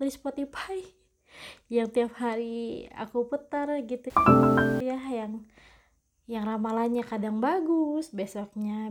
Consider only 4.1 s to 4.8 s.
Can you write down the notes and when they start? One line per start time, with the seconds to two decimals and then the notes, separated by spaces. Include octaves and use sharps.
4.17 D6
4.26 C3 A3 D4 E6
4.43 E6
4.57 G6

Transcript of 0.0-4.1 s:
dari Spotify? Yang tiap hari aku putar gitu